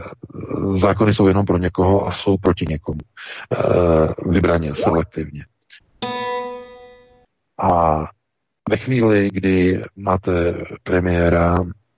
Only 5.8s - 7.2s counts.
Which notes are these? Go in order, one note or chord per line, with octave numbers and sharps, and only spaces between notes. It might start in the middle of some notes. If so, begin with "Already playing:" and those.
B3